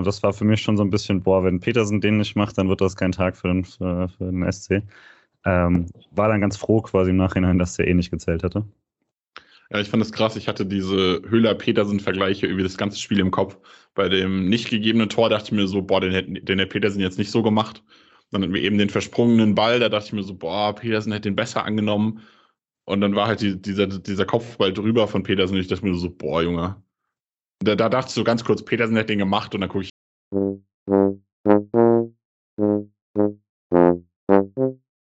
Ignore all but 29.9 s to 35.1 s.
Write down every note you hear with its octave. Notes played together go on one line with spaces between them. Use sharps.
G2
G2
G#2
A#2
G#2
G#2
F2
G2
C3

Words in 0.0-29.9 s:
Das war für mich schon so ein bisschen, boah, wenn Petersen den nicht macht, dann wird das kein Tag für den, für, für den SC. Ähm, war dann ganz froh quasi im Nachhinein, dass der eh nicht gezählt hätte. Ja, ich fand es krass. Ich hatte diese Höhler-Petersen-Vergleiche über das ganze Spiel im Kopf. Bei dem nicht gegebenen Tor dachte ich mir so, boah, den hätte den hätte Petersen jetzt nicht so gemacht. Dann hatten wir eben den versprungenen Ball, da dachte ich mir so, boah, Petersen hätte den besser angenommen. Und dann war halt die, dieser, dieser Kopfball drüber von Petersen und ich dachte mir so, boah, Junge, da, da dachte ich so ganz kurz, Petersen hat den gemacht und dann gucke ich